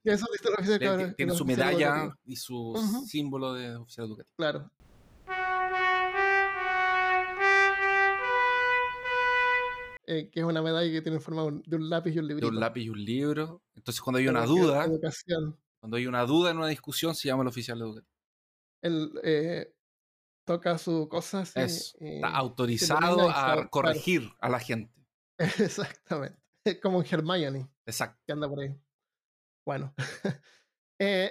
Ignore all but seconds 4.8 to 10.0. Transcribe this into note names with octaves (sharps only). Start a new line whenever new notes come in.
F#4
F#4
G4
F#4
G4
G4
B4
B4